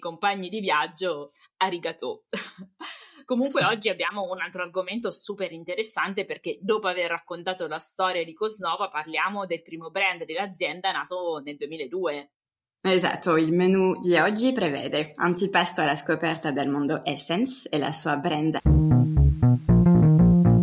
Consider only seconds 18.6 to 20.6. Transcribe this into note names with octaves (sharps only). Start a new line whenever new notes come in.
C#2 D#3
B2
C#2
B2
A#1 F3
F3
A#2
D#3
A#1 F3
A#2 F3